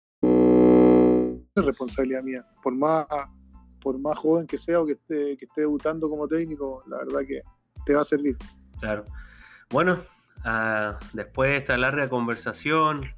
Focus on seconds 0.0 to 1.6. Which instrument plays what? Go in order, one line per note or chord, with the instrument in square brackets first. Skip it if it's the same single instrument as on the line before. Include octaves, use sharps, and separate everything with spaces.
[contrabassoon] B1